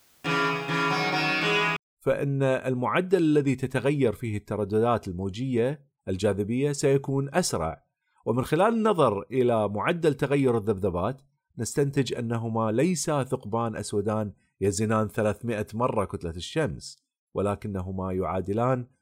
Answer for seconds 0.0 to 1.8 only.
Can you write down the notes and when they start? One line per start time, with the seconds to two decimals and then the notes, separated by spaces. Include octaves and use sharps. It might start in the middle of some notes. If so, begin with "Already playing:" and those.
0.24 C#3 E3
0.68 C#3 E3
0.90 D#3 F#3
1.12 D#3 F#3
1.41 E3 G#3